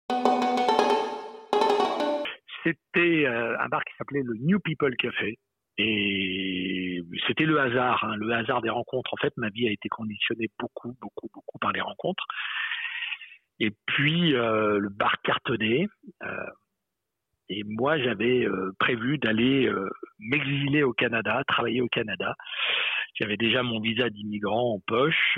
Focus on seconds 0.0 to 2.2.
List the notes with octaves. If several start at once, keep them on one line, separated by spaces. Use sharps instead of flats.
B3
B3
B3
B3
A4
G#4
A4
G#4
A4
G#4
F#4
E4
D4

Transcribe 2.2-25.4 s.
c'était euh, un bar qui s'appelait le New People Café. Et c'était le hasard, hein, le hasard des rencontres. En fait, ma vie a été conditionnée beaucoup, beaucoup, beaucoup par les rencontres. Et puis euh, le bar cartonné. et moi, j'avais prévu d'aller m'exiler au Canada, travailler au Canada. J'avais déjà mon visa d'immigrant en poche.